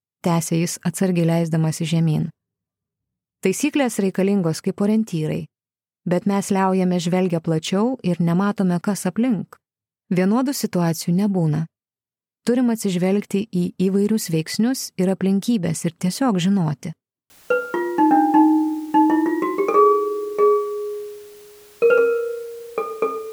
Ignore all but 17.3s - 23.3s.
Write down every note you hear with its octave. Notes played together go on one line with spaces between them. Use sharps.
B4
F4
D#4
D4
D#4
D#4
E4
F4
F#4
G4
A4
G#4
G#4
A#4
B4
A#4
A4
A4